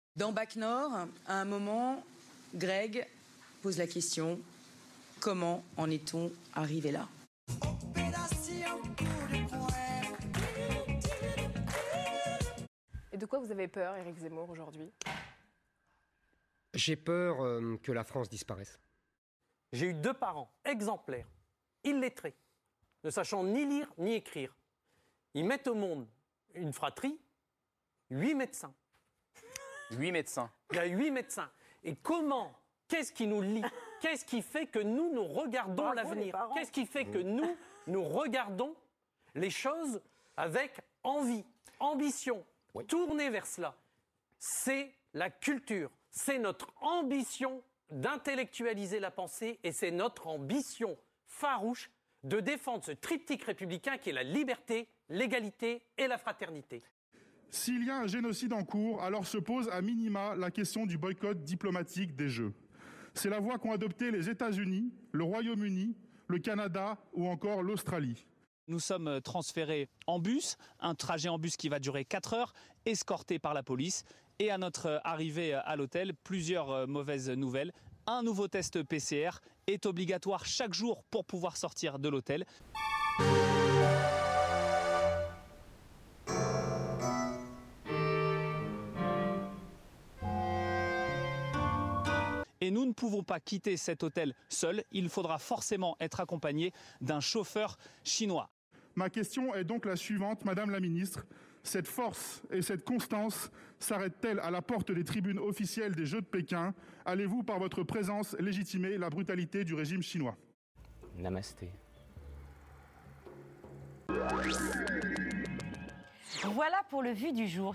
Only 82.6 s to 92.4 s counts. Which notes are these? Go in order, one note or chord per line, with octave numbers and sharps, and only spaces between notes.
A5 C#6 D6
G2 C#3 G4 A#4 A#5 G6
F2 D5 F#5
C#2 F#2 C3 A3 G5 G#5
B2 E5 B5
D#3 G4 A4
G#2
D3 F3 G3
F#2 F3 G#3 C5 F#5
C#3
E2 G2 A#3 D4 C#6
D4 D#4 B4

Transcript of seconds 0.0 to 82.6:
Dans Bac Nord, à un moment, Greg pose la question comment en est-on arrivé là? Et de quoi vous avez peur, Éric Zemmour, aujourd'hui? J'ai peur euh, que la France disparaisse. J'ai eu deux parents exemplaires, illettrés, ne sachant ni lire ni écrire. Ils mettent au monde une fratrie, huit médecins. Huit médecins. Il y a huit médecins. Et comment Qu'est-ce qui nous lie? Qu'est-ce qui fait que nous, nous regardons l'avenir. Qu'est-ce qui fait que nous, nous regardons les choses avec envie, ambition, tourner vers cela C'est la culture, c'est notre ambition d'intellectualiser la pensée et c'est notre ambition farouche de défendre ce triptyque républicain qui est la liberté, l'égalité et la fraternité. S'il y a un génocide en cours, alors se pose à minima la question du boycott diplomatique des Jeux. C'est la voie qu'ont adoptée les États-Unis, le Royaume-Uni, le Canada ou encore l'Australie. Nous sommes transférés en bus, un trajet en bus qui va durer 4 heures, escorté par la police. Et à notre arrivée à l'hôtel, plusieurs euh, mauvaises nouvelles. Un nouveau test PCR est obligatoire chaque jour pour pouvoir sortir de l'hôtel.